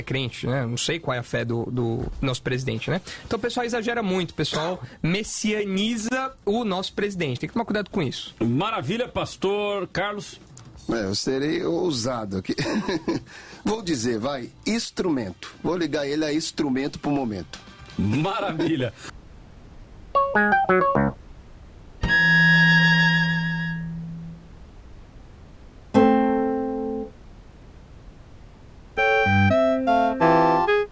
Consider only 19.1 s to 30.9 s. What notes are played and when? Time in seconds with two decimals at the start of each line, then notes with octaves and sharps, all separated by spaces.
20.15 C#5
20.35 G#3
20.52 G5
20.69 F#3
20.81 C#5
20.95 C#2
22.03 E3 A#5 G#6
25.94 A3 C4
28.98 A4 C#5 G5
29.26 G2
29.50 C4 E5
29.87 A3 F5
30.20 E3 F4 G4 A5
30.67 G#4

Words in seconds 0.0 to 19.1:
crente, né? Não sei qual é a fé do, do nosso presidente, né? Então o pessoal exagera muito, o pessoal messianiza o nosso presidente. Tem que tomar cuidado com isso. Maravilha, pastor Carlos. É, eu serei ousado aqui. Vou dizer, vai, instrumento. Vou ligar ele a instrumento pro momento. Maravilha.